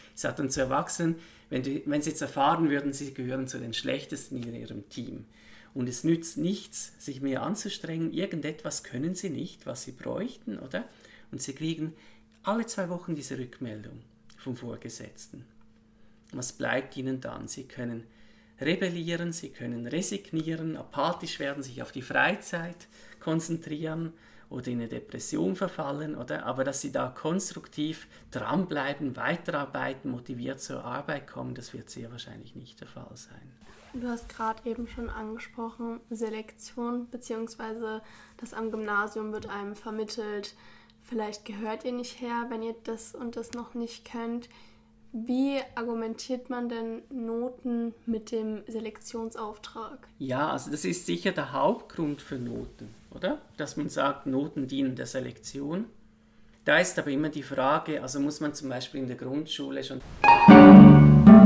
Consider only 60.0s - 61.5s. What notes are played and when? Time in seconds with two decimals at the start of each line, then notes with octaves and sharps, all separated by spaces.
60.24 G#5 A#5
60.48 G3 A3 D4 G4 C#5 F#5
60.76 D2
61.27 G3 A3